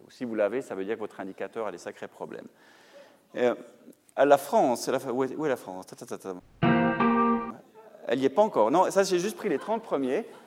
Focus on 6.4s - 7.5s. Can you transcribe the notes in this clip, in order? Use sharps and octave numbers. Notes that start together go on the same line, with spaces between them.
E3 A#3 G4 C5
A#3 G4